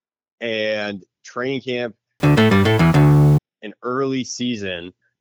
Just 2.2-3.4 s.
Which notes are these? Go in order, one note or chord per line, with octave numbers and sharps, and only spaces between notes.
D2 D3
A2 A3
G2 G3
A2 A3
E2 E3
D2 D3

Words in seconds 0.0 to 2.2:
And training camp